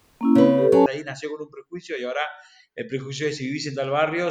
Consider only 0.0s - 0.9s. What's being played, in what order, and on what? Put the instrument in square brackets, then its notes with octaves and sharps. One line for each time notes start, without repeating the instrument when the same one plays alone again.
[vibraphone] A#3 C#4 E4
[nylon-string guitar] C#3 B4 [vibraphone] C4
[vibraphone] G4 A4
[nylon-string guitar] F#3 [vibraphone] C#4 G#5 A5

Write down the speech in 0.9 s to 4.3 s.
ahí nació con un prejuicio y ahora el prejuicio es si vivís en tal barrio,